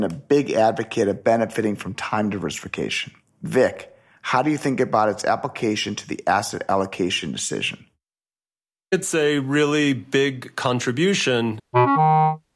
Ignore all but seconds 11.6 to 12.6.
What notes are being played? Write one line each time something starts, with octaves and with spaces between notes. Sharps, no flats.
B2
C#4
D#3